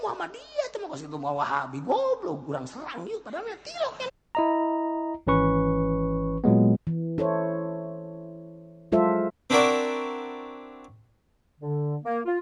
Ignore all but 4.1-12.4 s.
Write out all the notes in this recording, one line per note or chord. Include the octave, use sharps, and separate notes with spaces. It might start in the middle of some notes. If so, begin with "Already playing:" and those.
E4 D#5 A#5
G#1 E3 C#4 B4 C#6
A#2 F#3 G#3 B3
E3
E4 A4 C5 C#5
F#3 G#3 F4 A4 C5 E5
C4 D4 E4 F#4 A#4 D5
D3
A#3
F4